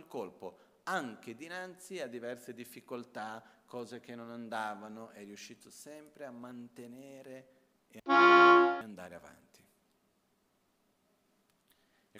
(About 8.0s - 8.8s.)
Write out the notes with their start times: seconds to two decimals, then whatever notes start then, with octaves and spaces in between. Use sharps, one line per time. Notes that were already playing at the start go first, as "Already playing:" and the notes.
8.09 C#4 F4